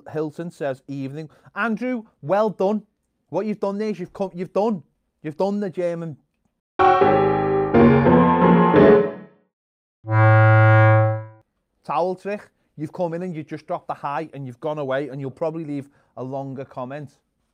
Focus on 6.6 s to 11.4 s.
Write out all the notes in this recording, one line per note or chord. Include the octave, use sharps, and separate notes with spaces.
F#4 G5 C#6 E6
G#1 G4 G#5
F#1 D#2 C#3 A#3 C#4 F4
F2 F3 B3
F3 F#3 A#3 C#4 G#4
D3 E3 F#3 G#3 A3
A2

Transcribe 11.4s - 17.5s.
towel trick. You've come in and you just dropped the hi and you've gone away and you'll probably leave a longer comment.